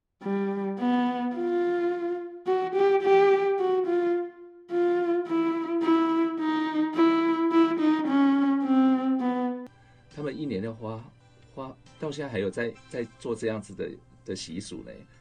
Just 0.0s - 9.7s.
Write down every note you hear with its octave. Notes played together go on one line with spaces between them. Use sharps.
G3
B3
F4
F#4
G4
G4
F#4
F4
F4
E4
E4
D#4
E4
E4
D#4
C#4
C4
B3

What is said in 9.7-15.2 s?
他们一年要花花到现在还有在在做这样子的的习俗呢。